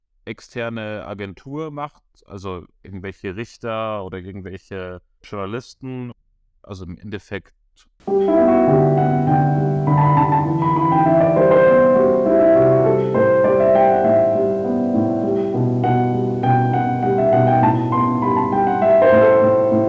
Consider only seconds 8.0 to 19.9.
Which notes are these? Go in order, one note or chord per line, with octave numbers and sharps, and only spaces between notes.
G3 G4
E4
B3
F#4
D3 G4
B3 F#5
D3 G5
G3
D3 B5
A5
B5
D3 A5
A5
E3
B5
E3 B5
G5
E3 E5
D5
G3 C5
C5
B3
G3 F#4
G3 E4
E4
C3 F#4
F#4
G3 A4
A2 C5
G3 D5
E5
G3 G5
F#5
A2 E5
G3
B3
A2
G3
B2
B2 F#5
G3
B2 G5
B2 F#5
G3 F#5
E5
B2 F#5
G5
A2 A5
B3 C6
G3 B5
A5
G3 G5
F#5
G3 E5
C5
A2
A4
A2
A2